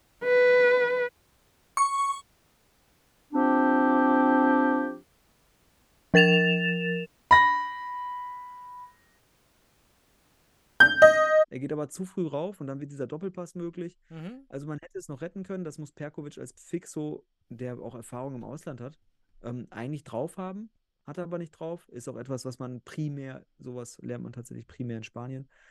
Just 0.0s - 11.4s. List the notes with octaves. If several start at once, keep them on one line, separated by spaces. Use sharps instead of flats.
B4
C#6
F3 C4 D4 G4
F3 A#4 A6 E7 F7
B5 A#6
G6
D#5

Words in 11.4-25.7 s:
Er geht aber zu früh rauf und dann wird dieser Doppelpass möglich. Mhm. Also man hätte es noch retten können. Das muss Perkovic als Fixo, der auch Erfahrung im Ausland hat, ähm, eigentlich drauf haben. Hat er aber nicht drauf. Ist auch etwas, was man primär, sowas lernt man tatsächlich primär in Spanien.